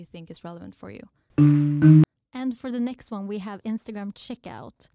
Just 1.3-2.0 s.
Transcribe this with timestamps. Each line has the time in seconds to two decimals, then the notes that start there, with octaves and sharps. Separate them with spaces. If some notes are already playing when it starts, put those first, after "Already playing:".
1.38 D3 D4
1.82 D#3 D#4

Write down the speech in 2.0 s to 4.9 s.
And for the next one, we have Instagram checkout.